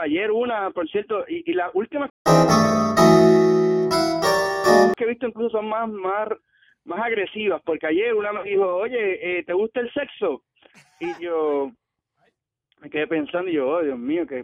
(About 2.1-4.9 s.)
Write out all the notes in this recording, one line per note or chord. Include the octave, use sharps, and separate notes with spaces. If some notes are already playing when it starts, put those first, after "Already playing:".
D#3 E3 C4 D4 G#4 C5
G2 A3 A4 C#6 D#6
E3 F#3 A3 C#4 E4 D#5
E4 F5 F#5
G4 A#4 C#5 D5 G5
G#3 A#3 D4 F#4 D5